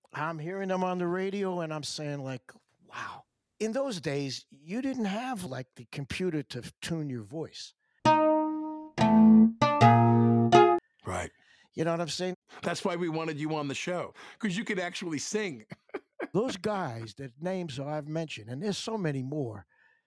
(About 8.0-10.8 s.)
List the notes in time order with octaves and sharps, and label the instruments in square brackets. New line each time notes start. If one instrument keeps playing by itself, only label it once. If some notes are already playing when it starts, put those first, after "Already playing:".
[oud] D#4
E2 A3
D4
A#2 G#4
F4 G#4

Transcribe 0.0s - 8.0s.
I'm hearing them on the radio and I'm saying like, wow. In those days, you didn't have like the computer to tune your voice.